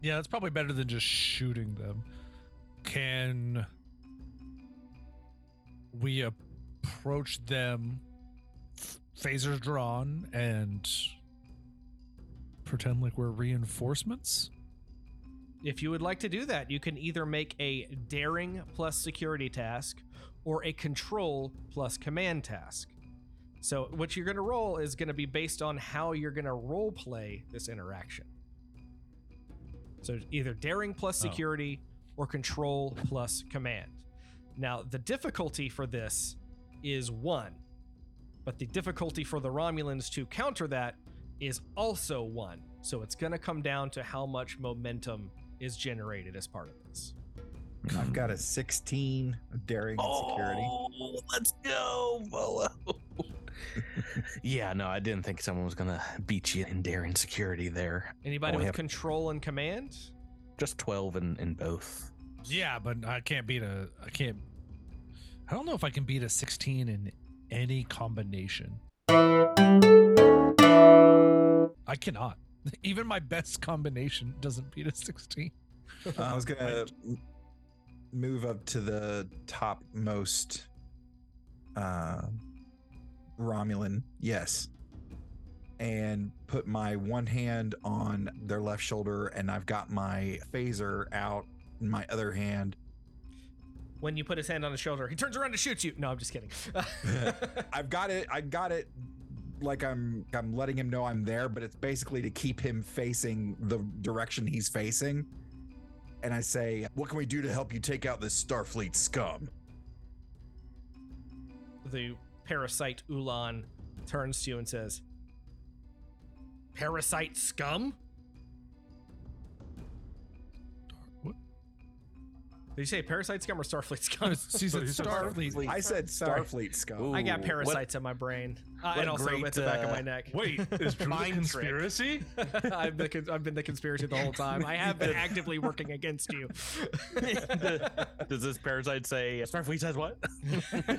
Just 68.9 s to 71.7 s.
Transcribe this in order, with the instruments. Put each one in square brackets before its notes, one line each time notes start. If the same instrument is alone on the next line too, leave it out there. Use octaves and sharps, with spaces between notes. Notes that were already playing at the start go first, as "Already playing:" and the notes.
[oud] E3
G3
A4
D#2 C#4
E3 D4